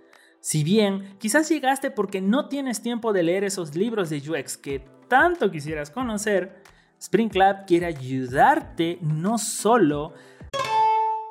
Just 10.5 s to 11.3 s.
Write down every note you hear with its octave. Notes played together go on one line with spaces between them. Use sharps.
C#5
C5
A4